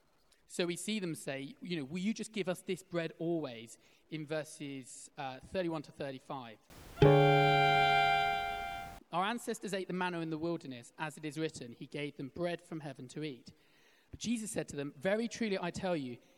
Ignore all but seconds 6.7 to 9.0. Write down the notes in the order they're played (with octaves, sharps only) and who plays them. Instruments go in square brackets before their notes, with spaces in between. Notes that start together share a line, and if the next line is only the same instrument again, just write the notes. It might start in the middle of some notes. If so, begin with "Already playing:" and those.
[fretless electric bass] D3 [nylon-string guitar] G#4 C#5 [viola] F5 G5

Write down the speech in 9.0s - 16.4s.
Our ancestors ate the manna in the wilderness, as it is written, He gave them bread from heaven to eat. But Jesus said to them, Very truly I tell you,